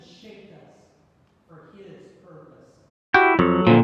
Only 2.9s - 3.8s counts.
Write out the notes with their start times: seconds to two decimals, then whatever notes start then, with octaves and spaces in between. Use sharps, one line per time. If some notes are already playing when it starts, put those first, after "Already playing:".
3.14 E4 F#4 G4 G6
3.39 F2 F#3 A4
3.67 A#2 D3 F3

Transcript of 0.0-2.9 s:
shaped us for His purpose